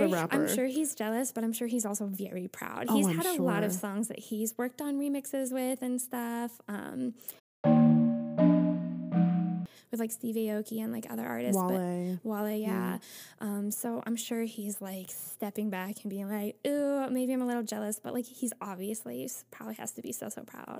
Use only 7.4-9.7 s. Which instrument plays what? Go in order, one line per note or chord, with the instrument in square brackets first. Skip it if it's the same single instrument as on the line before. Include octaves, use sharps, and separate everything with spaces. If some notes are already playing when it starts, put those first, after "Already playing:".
[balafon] D#3 A#3 D#4 D5
F3 B3 D4 D#5
F3 G#3 D#4